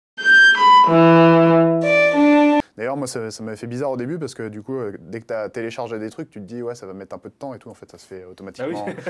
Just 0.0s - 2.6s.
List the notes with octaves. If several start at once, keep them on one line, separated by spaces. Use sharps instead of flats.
G6
B5
E3
D5
D4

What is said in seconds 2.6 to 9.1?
D'ailleurs moi ça, ça m'avait fait bizarre au début parce que du coup euh, dès que tu as téléchargé des trucs tu te dis ouais ça va mettre un peu de temps et tout en fait ça se fait automatiquement.